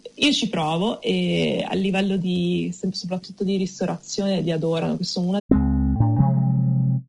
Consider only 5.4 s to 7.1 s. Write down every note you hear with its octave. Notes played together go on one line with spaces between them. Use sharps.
C#2 G#3 C4
A2 D4
C3 F3 F#3 G#3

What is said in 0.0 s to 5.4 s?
io ci provo e a livello di soprattutto di ristorazione li adorano, che sono una